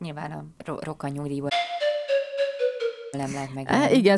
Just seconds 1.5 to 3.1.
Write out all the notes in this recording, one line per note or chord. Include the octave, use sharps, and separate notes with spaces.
F5
D5
C#5
C#5
B4
A#4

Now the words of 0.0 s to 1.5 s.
nyilván a ro- rokanyugdíjból